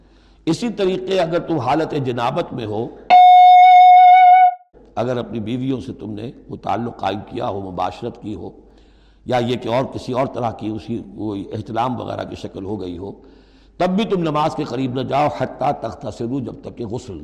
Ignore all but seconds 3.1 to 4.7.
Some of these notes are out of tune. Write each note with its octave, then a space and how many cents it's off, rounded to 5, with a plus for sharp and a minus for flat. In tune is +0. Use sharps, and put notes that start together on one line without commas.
F#5 -30